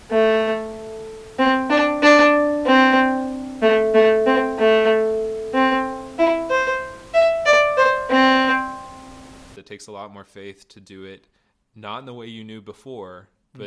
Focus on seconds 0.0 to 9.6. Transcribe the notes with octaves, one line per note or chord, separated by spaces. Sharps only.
A3
C4
D4
D4
C4
A3
A3
C4
A3
C4
E4
C5
E5
D5
C5
C4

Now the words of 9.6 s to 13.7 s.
It takes a lot more faith to do it, not in the way you knew before, but Mm.